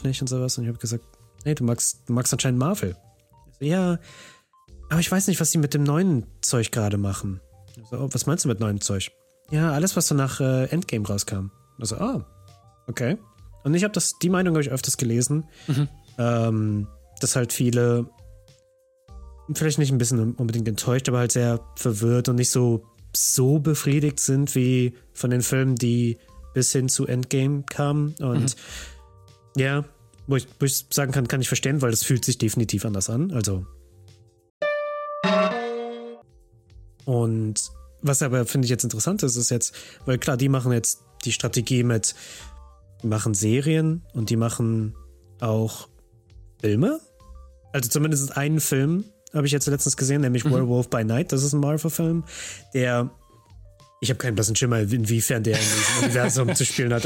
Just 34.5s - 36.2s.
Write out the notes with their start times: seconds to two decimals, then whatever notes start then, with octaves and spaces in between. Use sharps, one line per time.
34.62 D5
35.24 F#3 G#3
35.51 A#3